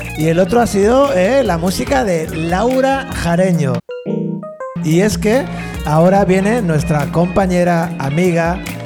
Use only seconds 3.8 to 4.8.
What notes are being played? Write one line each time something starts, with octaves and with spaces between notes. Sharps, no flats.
B4 F6
E3 G3 A3 A#4
D#5
C5